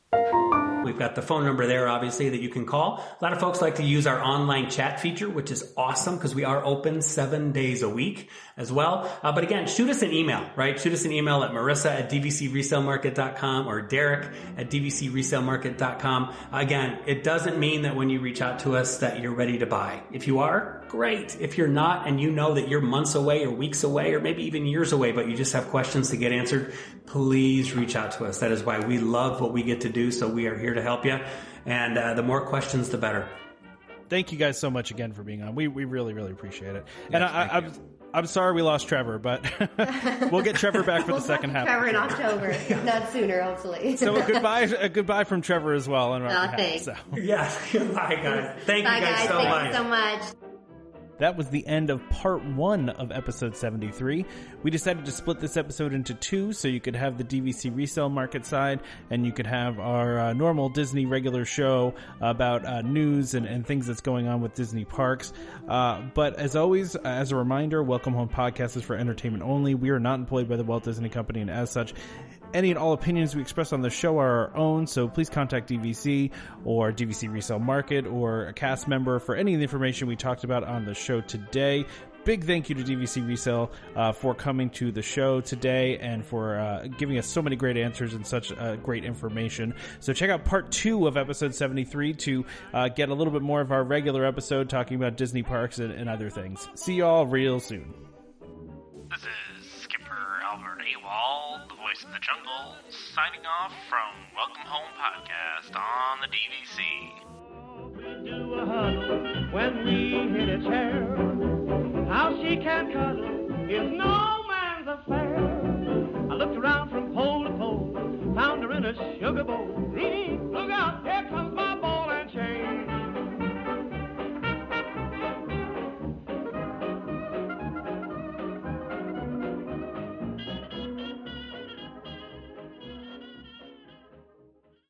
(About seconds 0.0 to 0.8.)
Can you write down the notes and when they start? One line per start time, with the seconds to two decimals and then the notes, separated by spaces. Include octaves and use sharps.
0.13 A#4 F5
0.32 F4 A#5
0.52 D4 D6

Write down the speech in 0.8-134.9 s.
We've got the phone number there, obviously, that you can call. A lot of folks like to use our online chat feature, which is awesome because we are open seven days a week as well. Uh, but again, shoot us an email, right? Shoot us an email at marissa at dvcresalemarket.com or derek at dvcresalemarket.com. Again, it doesn't mean that when you reach out to us that you're ready to buy. If you are, great. If you're not and you know that you're months away or weeks away or maybe even years away, but you just have questions to get answered, please reach out to us. That is why we love what we get to do. So we are here to help you. And uh, the more questions, the better. Thank you guys so much again for being on. We, we really, really appreciate it. and I, I, I'm, I'm sorry we lost Trevor, but we'll get Trevor back for the second half. Trevor in October, if not sooner, hopefully. So a goodbye, a goodbye from Trevor as well. On our Oh, behalf, thanks. so. Yeah. goodbye, guys. Thank Bye you guys, guys, so thank much. you so much. That was the end of part one of episode 73. We decided to split this episode into two so you could have the DVC resale market side and you could have our uh, normal Disney regular show about uh, news and, and things that's going on with Disney parks. Uh, but as always, as a reminder, Welcome Home Podcast is for entertainment only. We are not employed by the Walt Disney Company and as such, any and all opinions we express on the show are our own, so please contact DVC or DVC Resale Market or a cast member for any of the information we talked about on the show today. Big thank you to DVC Resale uh, for coming to the show today and for uh, giving us so many great answers and such uh, great information. So check out part two of episode 73 to uh, get a little bit more of our regular episode talking about Disney parks and, and other things. See y'all real soon. Ray Wall, the voice of the jungle, signing off from Welcome Home Podcast on the DVC. Do a huddle When we hit a chair, how she can cuddle is no man's affair. I looked around from pole to pole, found her in a sugar bowl. Look out, here comes.